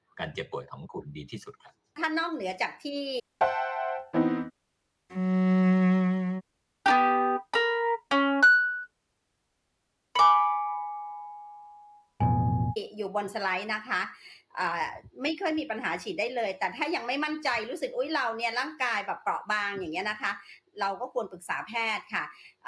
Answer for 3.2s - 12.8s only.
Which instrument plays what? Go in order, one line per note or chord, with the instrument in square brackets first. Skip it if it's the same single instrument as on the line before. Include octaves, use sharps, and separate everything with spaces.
[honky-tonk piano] C5 E5 F#5 G5 A5
E3 B3 C4 D#4
[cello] F#3
[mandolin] B3 D#4 G4
A#4 B5
C#4
F#6
[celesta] G#5 C#7 [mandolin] B5 D6
[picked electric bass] A1 F2 B2 [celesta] G#5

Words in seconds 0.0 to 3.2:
การเจ็บป่วยของคุณดีที่สุดครับถ้านอกเหนือจากที่